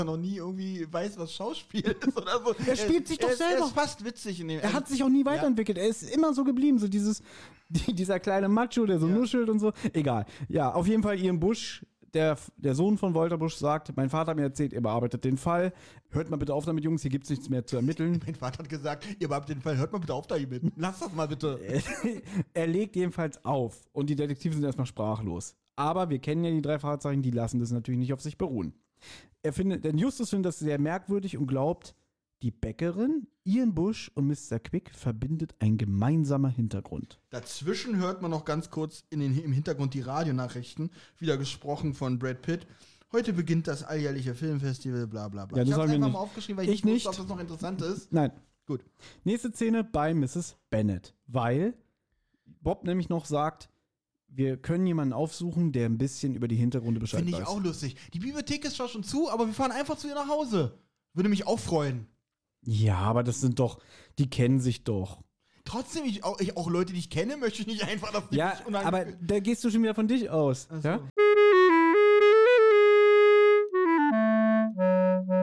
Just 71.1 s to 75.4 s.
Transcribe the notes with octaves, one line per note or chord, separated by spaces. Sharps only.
G#4
G#4
F#4
E4
G#4
G#4
A4
B4
A4
G#4
F#4
E4
D4
A3
F#3
F#3